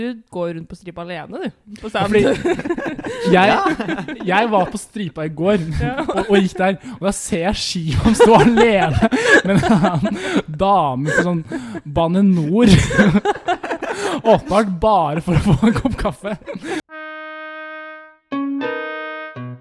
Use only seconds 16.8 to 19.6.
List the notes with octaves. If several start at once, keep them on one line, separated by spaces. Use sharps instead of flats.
D#4
C#4
D#4 A#4 B4 A5
B2